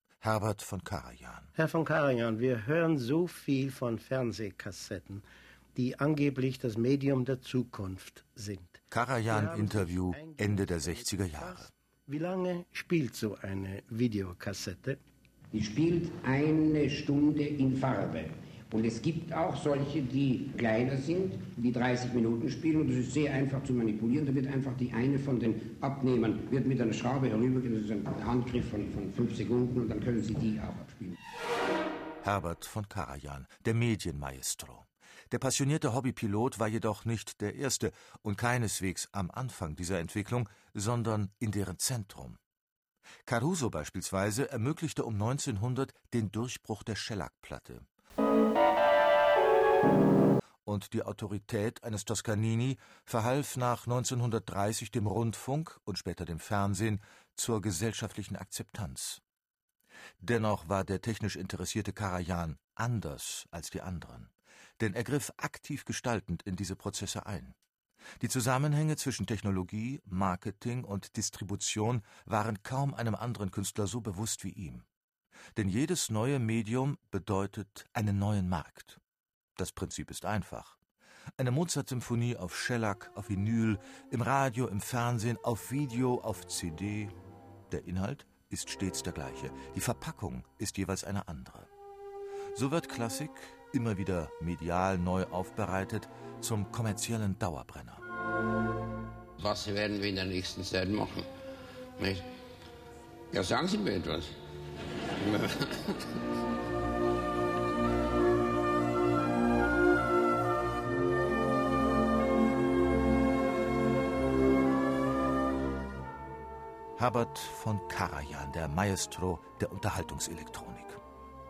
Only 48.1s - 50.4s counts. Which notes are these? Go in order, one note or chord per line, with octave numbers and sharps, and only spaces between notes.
A3 C#4 B4 D#5
E4 D5 F5 F#5 A#5 B5
D5 E5 F5 G5 A5 B5
F#4 G4 A4 C#5 G#5
C3 D#3 G3 A#3 C#4 E4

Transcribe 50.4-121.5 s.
und die Autorität eines Toscanini verhalf nach 1930 dem Rundfunk und später dem Fernsehen zur gesellschaftlichen Akzeptanz. Dennoch war der technisch interessierte Karajan anders als die anderen, denn er griff aktiv gestaltend in diese Prozesse ein. Die Zusammenhänge zwischen Technologie, Marketing und Distribution waren kaum einem anderen Künstler so bewusst wie ihm. Denn jedes neue Medium bedeutet einen neuen Markt. Das Prinzip ist einfach. Eine Mozart-Symphonie auf Shellac, auf Vinyl, im Radio, im Fernsehen, auf Video, auf CD. Der Inhalt ist stets der gleiche. Die Verpackung ist jeweils eine andere. So wird Klassik, immer wieder medial neu aufbereitet, zum kommerziellen Dauerbrenner. Was werden wir in der nächsten Zeit machen? Ja, sagen Sie mir etwas. Herbert von Karajan, der Maestro der Unterhaltungselektronik.